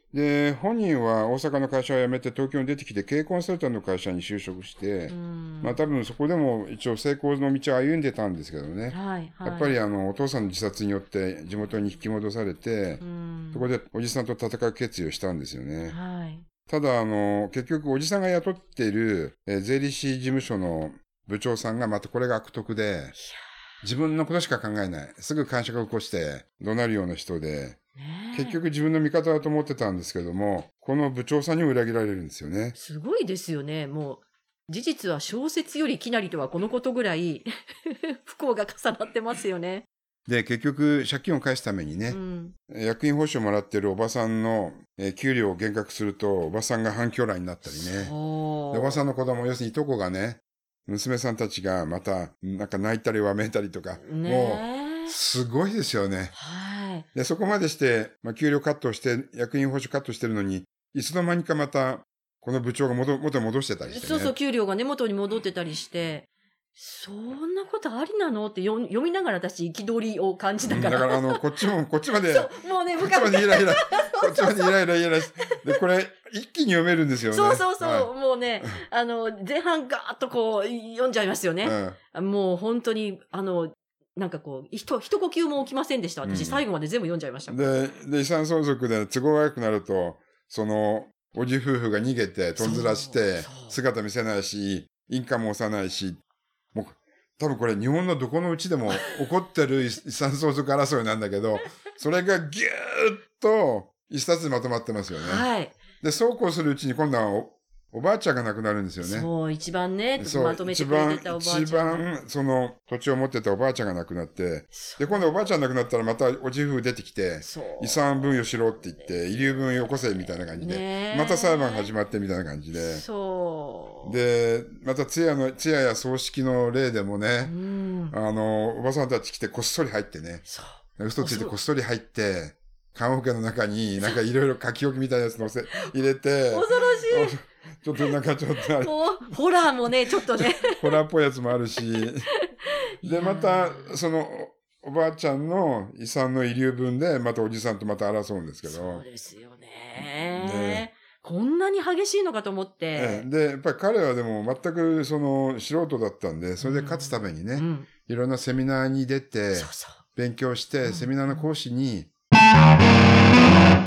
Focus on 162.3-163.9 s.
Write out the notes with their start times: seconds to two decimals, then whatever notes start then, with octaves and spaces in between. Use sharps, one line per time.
162.33 A3 A5
162.54 D#2
162.79 G2 A#3
163.33 F3 B3
163.46 F#2 E3